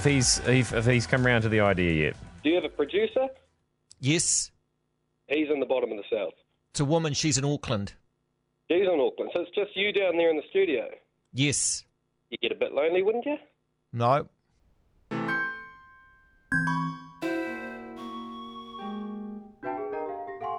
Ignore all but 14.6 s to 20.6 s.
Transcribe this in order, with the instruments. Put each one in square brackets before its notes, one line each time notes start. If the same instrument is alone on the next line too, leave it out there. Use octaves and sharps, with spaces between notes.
[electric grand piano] C3 E3 A3
C6 G6 C#7
[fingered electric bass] E3 C4 [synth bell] C6 G6 G#6
[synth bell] B5 [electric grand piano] C#6
[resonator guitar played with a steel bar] E4 [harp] F#4 E5 [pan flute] C5
[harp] A#2
[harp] A#3 [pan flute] C#6
[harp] G#3 G4
[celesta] D4 F#4 B4 E5 G5 A5
G#4 B4
D4 A4 A#4 D#5 G5 A#5
G4 F5
G4 A#6
A4 F5 F#5 G#5 C6 C#6